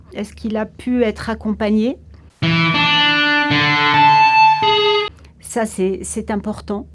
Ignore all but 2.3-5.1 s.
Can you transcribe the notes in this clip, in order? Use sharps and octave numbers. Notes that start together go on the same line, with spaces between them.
E3
D4
D3
A5
G#4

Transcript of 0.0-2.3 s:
Est-ce qu'il a pu être accompagné?